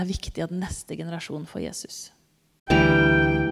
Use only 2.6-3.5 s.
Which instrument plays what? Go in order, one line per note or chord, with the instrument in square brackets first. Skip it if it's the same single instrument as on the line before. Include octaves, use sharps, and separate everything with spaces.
[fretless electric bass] D2 [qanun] E3 G3 A#5 [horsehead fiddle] G5